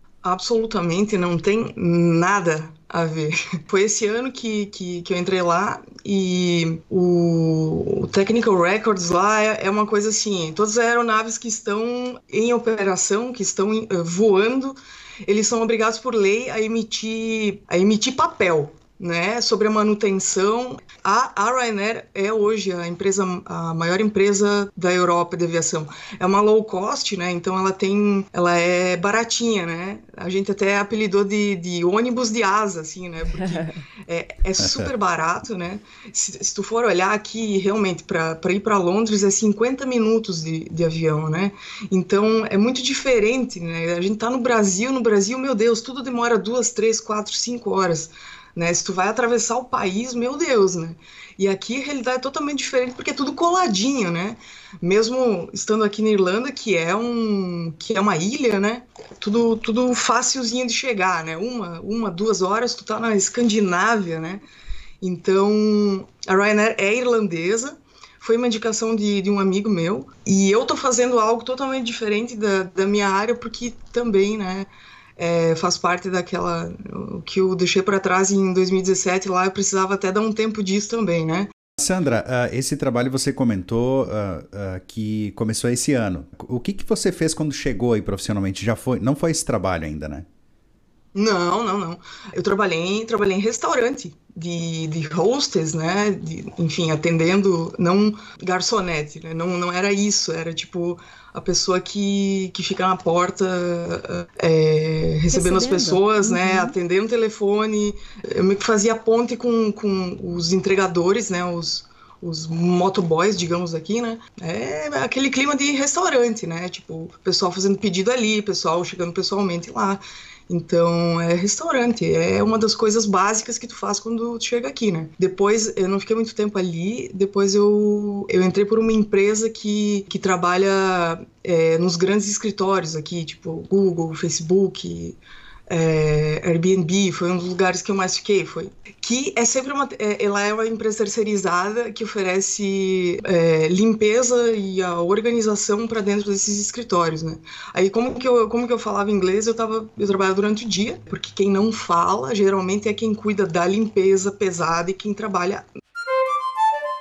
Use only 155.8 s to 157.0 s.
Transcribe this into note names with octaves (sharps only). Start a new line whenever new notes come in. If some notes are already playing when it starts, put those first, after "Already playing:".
F6
C5
D6
C6
A5
D5
C6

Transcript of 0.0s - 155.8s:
Absolutamente não tem nada a ver. Foi esse ano que, que, que eu entrei lá e o, Technical Records lá é, é, uma coisa assim: todas as aeronaves que estão em operação, que estão uh, voando, eles são obrigados por lei a emitir, a emitir papel né, sobre a manutenção. A, a Ryanair é hoje a empresa, a maior empresa da Europa de aviação. É uma low cost, né? Então ela tem, ela é baratinha, né? A gente até apelidou de, de ônibus de asa, assim, né? Porque é, é super barato, né? Se, se, tu for olhar aqui, realmente, para ir para Londres é 50 minutos de, de avião, né? Então é muito diferente, né? A gente tá no Brasil, no Brasil, meu Deus, tudo demora duas, três, quatro, cinco horas né? Se tu vai atravessar o país, meu Deus, né? E aqui a realidade é totalmente diferente porque é tudo coladinho, né? Mesmo estando aqui na Irlanda, que é um que é uma ilha, né? Tudo tudo facilzinho de chegar, né? Uma, uma, duas horas tu tá na Escandinávia, né? Então, a Ryanair é irlandesa, foi uma indicação de, de um amigo meu, e eu tô fazendo algo totalmente diferente da, da minha área, porque também, né, é, faz parte daquela o que eu deixei para trás em 2017 lá eu precisava até dar um tempo disso também, né? Sandra, uh, esse trabalho você comentou uh, uh, que começou esse ano. O que, que você fez quando chegou aí profissionalmente? Já foi? Não foi esse trabalho ainda, né? Não, não, não. Eu trabalhei, trabalhei em restaurante de, de hostess, né? De, enfim, atendendo, não garçonete, né? Não, não era isso, era tipo a pessoa que, que fica na porta é, recebendo, recebendo, as pessoas, né? uhum. né? Atendendo o telefone. Eu meio que fazia ponte com, com os entregadores, né? Os, os motoboys, digamos aqui, né? É aquele clima de restaurante, né? Tipo, pessoal fazendo pedido ali, pessoal chegando pessoalmente lá. Então, é restaurante, é uma das coisas básicas que tu faz quando tu chega aqui, né? Depois, eu não fiquei muito tempo ali, depois eu, eu entrei por uma empresa que, que trabalha é, nos grandes escritórios aqui, tipo Google, Facebook, é, Airbnb foi um dos lugares que eu mais fiquei foi. Que é sempre uma é, ela é uma empresa terceirizada que oferece é, limpeza e a organização para dentro desses escritórios né? Aí como que eu como que eu falava inglês eu tava eu trabalhava durante o dia porque quem não fala geralmente é quem cuida da limpeza pesada e quem trabalha